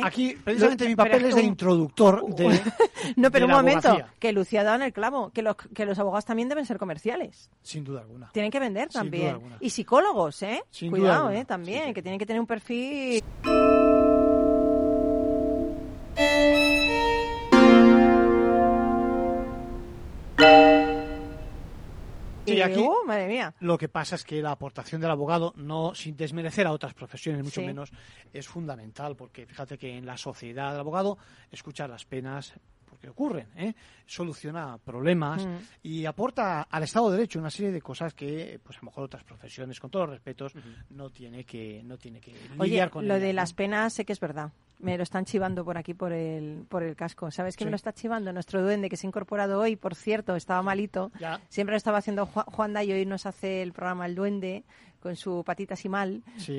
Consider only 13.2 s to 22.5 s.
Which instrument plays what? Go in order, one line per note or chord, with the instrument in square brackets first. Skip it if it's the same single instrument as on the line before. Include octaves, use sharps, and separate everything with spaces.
[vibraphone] C4 D4 E4 A4 D#5 E5
[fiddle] D4 E5
E6
A#4
[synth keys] A#3 C4 F4
[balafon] D4 A#4 D#5 G5